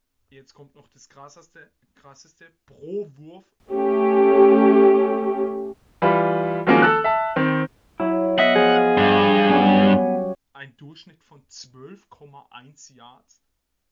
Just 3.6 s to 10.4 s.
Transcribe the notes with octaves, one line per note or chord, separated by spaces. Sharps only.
A3 C#4 G4
E3 G3 F4 B5
D#3 F3 F#3 G#3 A#3 C#4
A4 E6 F#6
E5 A5
D#3 C4
F#3 E4
B3 D#5 E5 F#5
F3 G#4 F5
G2
F#3 G3 B3 C#4 G#5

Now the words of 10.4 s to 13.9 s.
ein Durchschnitt von 12,1 Yards.